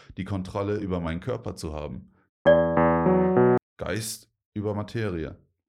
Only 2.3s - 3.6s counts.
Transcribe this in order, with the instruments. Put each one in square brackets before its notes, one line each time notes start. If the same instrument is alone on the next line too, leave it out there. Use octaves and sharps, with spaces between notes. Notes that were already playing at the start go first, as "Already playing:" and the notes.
[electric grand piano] E2 [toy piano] D5
[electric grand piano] E2
F#3
B2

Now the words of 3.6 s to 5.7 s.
Geist über Materie.